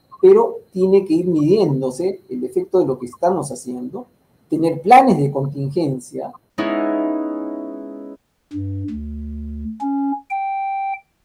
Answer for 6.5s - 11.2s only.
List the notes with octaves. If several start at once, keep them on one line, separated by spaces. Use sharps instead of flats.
G#3 B3 C#4 D#4 E4
G2
D2
C#4
G5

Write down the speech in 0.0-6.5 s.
pero tiene que ir midiéndose el efecto de lo que estamos haciendo tener planes de contingencia